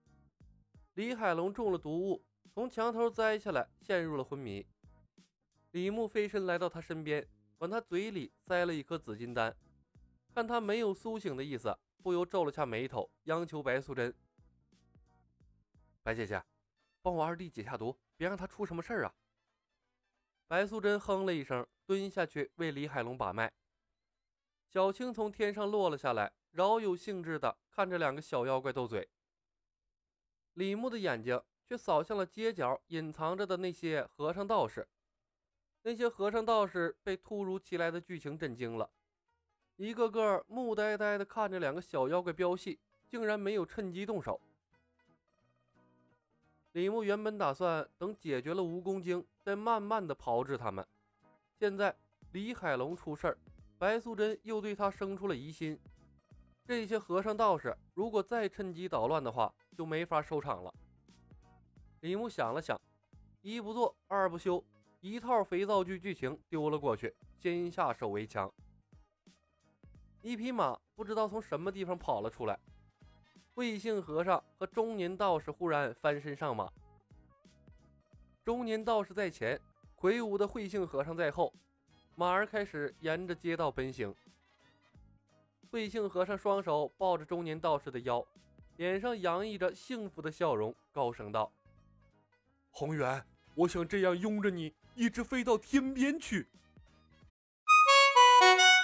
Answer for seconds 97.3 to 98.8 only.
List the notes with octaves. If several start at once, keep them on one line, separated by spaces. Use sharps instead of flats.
D#6
C#5
B4
F#4
F#5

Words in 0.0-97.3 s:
李海龙中了毒物，从墙头栽下来，陷入了昏迷。李牧飞身来到他身边，往他嘴里塞了一颗紫金丹，看他没有苏醒的意思，不由皱了下眉头，央求白素贞：“白姐姐，帮我二弟解下毒，别让他出什么事儿啊！”白素贞哼了一声，蹲下去为李海龙把脉。小青从天上落了下来，饶有兴致地看着两个小妖怪斗嘴。李牧的眼睛却扫向了街角隐藏着的那些和尚道士。那些和尚道士被突如其来的剧情震惊了，一个个木呆呆地看着两个小妖怪飙戏，竟然没有趁机动手。李牧原本打算等解决了蜈蚣精，再慢慢的炮制他们。现在李海龙出事儿，白素贞又对他生出了疑心。这些和尚道士如果再趁机捣乱的话，就没法收场了。李牧想了想，一不做二不休，一套肥皂剧剧情丢了过去，先下手为强。一匹马不知道从什么地方跑了出来，慧姓和尚和中年道士忽然翻身上马，中年道士在前，魁梧的慧姓和尚在后，马儿开始沿着街道奔行。慧性和尚双手抱着中年道士的腰，脸上洋溢着幸福的笑容，高声道：“宏远，我想这样拥着你，一直飞到天边去。”